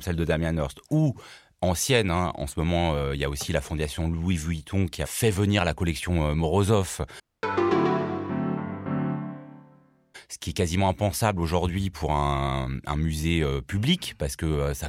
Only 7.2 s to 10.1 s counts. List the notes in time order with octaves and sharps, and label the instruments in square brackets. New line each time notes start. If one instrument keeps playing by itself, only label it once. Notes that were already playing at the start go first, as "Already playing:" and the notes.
[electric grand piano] G2 [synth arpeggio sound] A4 B4
[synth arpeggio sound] F4 G4
[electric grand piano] D3 F#3 A3 C4 [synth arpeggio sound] E4 F#4
[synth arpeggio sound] E4 F#4
[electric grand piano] G2
D3 F#3 A3 C4
G2
D3 F#3 A3 C4